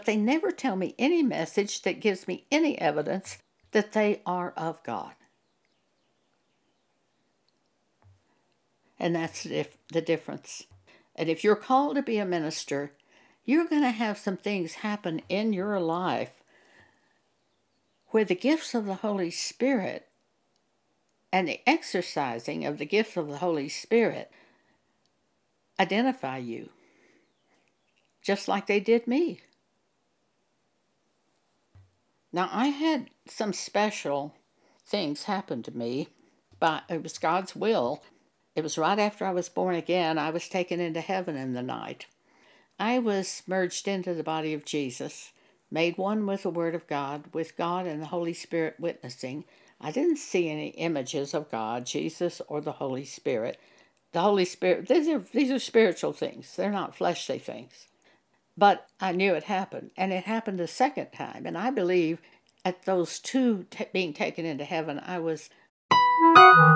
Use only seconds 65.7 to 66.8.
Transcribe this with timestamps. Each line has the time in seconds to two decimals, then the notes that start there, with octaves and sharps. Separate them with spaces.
65.91 B5
66.20 E4
66.35 F#4 F5 F#5 D#6 F#6
66.56 D#3 E3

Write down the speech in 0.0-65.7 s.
they never tell me any message that gives me any evidence that they are of God. And that's the difference. And if you're called to be a minister, you're going to have some things happen in your life where the gifts of the Holy Spirit and the exercising of the gifts of the Holy Spirit identify you, just like they did me. Now, I had some special things happen to me, but it was God's will. It was right after I was born again, I was taken into heaven in the night. I was merged into the body of Jesus, made one with the Word of God, with God and the Holy Spirit witnessing. I didn't see any images of God, Jesus, or the Holy Spirit the Holy Spirit. These are these are spiritual things. They're not fleshly things. But I knew it happened, and it happened a second time. And I believe at those two t- being taken into heaven, I was